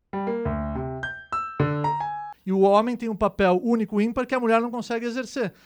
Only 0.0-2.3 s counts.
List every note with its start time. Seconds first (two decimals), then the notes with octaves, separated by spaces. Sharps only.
0.13 G3
0.27 A#3
0.45 D2
0.75 C3
1.03 G6
1.32 E6
1.60 D3
1.84 A#5
2.00 G#5